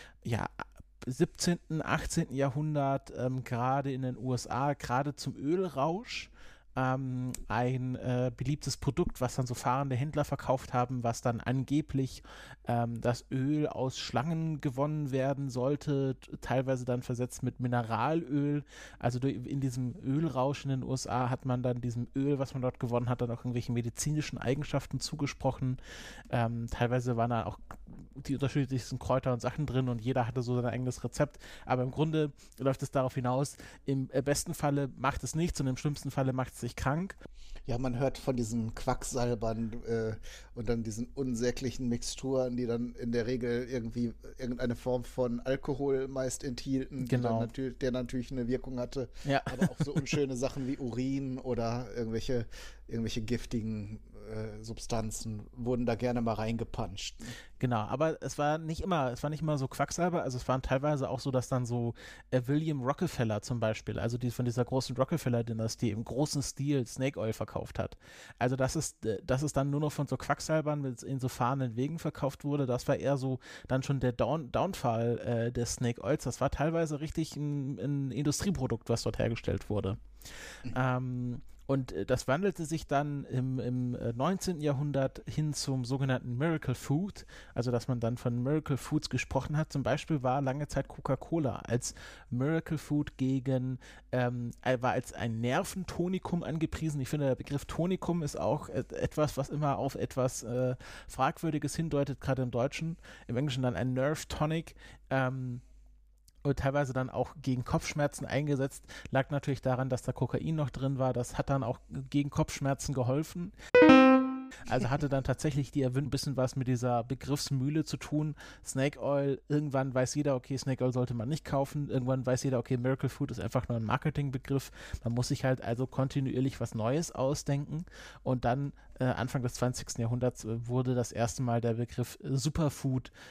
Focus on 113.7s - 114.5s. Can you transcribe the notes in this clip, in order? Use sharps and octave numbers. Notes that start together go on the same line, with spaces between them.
B4
D#4
C4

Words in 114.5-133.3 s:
Also hatte dann tatsächlich die ein bisschen was mit dieser Begriffsmühle zu tun. Snake Oil, irgendwann weiß jeder, okay, Snake Oil sollte man nicht kaufen. Irgendwann weiß jeder, okay, Miracle Food ist einfach nur ein Marketingbegriff. Man muss sich halt also kontinuierlich was Neues ausdenken. Und dann äh, Anfang des 20. Jahrhunderts äh, wurde das erste Mal der Begriff Superfood